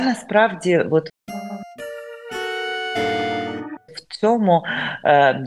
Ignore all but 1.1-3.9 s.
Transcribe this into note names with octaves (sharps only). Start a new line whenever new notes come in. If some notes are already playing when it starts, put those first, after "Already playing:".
G3 G#3 F5
A#4 D5
F#4 A4 F#5
G2 A#2 D4 D#4 A4 F5